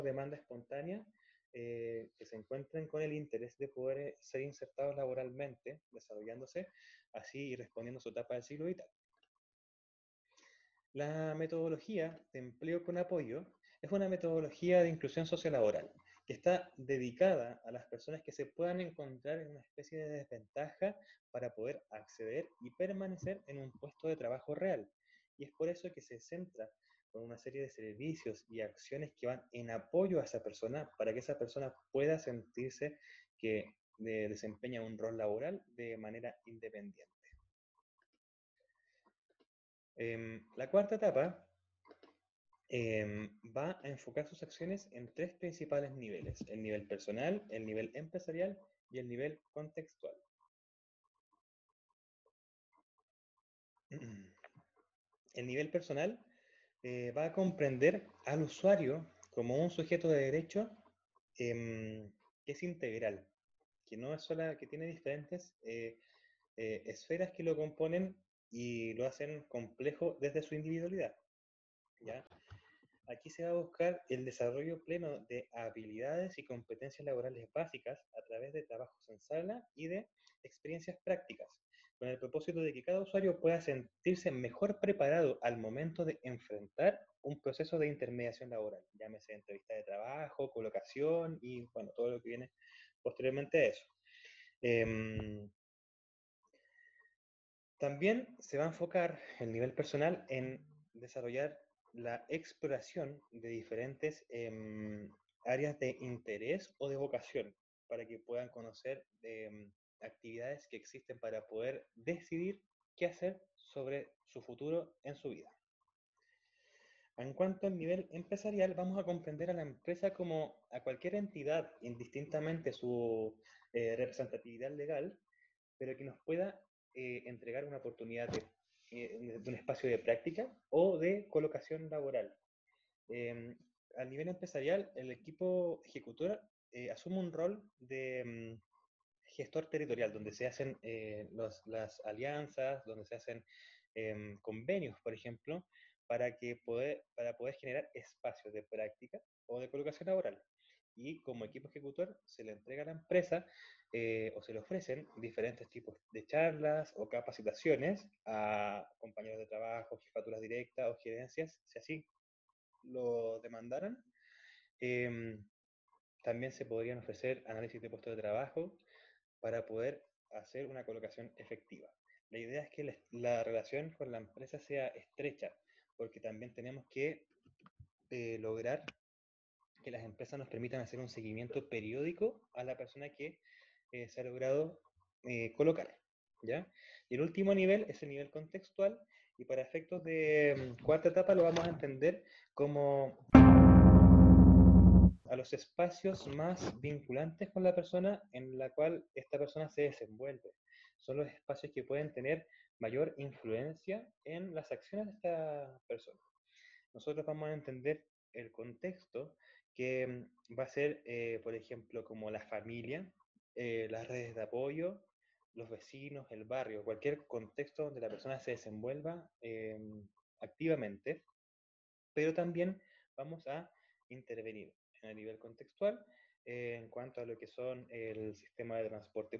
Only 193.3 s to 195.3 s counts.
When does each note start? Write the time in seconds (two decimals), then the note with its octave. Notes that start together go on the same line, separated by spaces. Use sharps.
193.35 B1 F2 G#2 C4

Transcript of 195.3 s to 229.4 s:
a los espacios más vinculantes con la persona en la cual esta persona se desenvuelve son los espacios que pueden tener mayor influencia en las acciones de esta persona. Nosotros vamos a entender el contexto que mm, va a ser, eh, por ejemplo, como la familia, eh, las redes de apoyo, los vecinos, el barrio, cualquier contexto donde la persona se desenvuelva em, activamente, pero también vamos a intervenir en el nivel contextual eh, en cuanto a lo que son el sistema de transporte